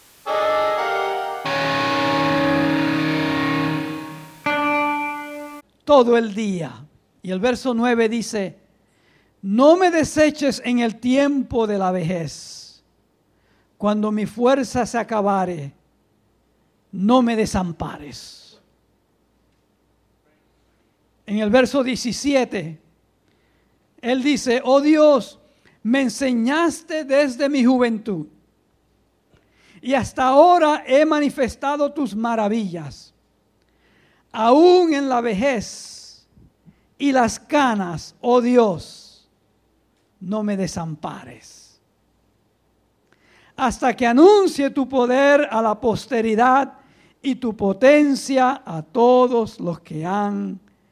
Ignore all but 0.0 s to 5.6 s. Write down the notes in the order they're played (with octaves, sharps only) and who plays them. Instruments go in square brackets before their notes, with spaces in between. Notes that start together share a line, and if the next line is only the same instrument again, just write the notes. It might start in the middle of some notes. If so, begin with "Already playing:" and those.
[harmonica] D4 G#4 A4 [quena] D#5
[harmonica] G4 A#4 F#5 [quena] F5
[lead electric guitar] D#3 C#4
[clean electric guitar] D4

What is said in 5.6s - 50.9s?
todo el día. Y el verso 9 dice, no me deseches en el tiempo de la vejez, cuando mi fuerza se acabare, no me desampares. En el verso 17, él dice, oh Dios, me enseñaste desde mi juventud y hasta ahora he manifestado tus maravillas aún en la vejez y las canas, oh Dios, no me desampares. Hasta que anuncie tu poder a la posteridad y tu potencia a todos los que han